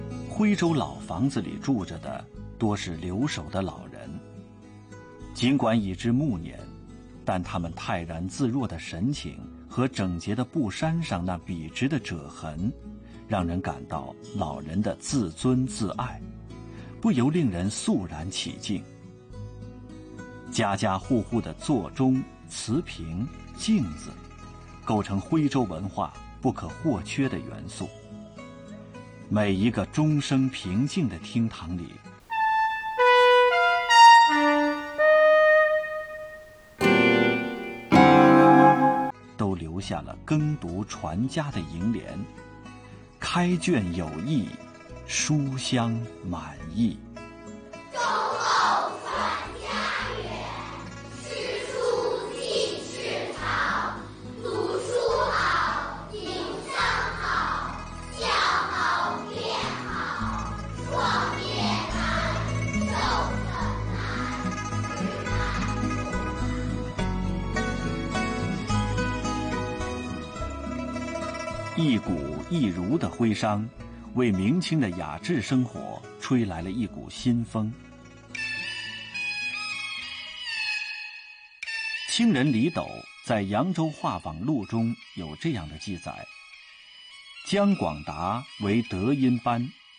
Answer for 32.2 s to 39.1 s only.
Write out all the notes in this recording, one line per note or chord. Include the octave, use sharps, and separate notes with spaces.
A5
B4
F5
A#5
D4
D#5
A#2 F#3 G3 B3 C4 D4 F#4 G4
D3 G3 C4 E4 F5 F#5 G#5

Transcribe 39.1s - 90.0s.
都留下了耕读传家的楹联：“开卷有益，书香满溢。”一古一儒的徽商，为明清的雅致生活吹来了一股新风。清人李斗在《扬州画舫录》中有这样的记载：姜广达为德音班，